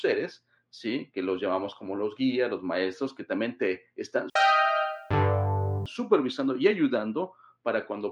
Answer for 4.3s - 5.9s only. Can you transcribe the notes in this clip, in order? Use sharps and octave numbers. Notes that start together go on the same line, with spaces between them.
D#5 E5 G5 D#6 F6 G6
G2 D3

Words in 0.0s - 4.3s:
seres sí? que los llamamos como los guías los maestros que también te están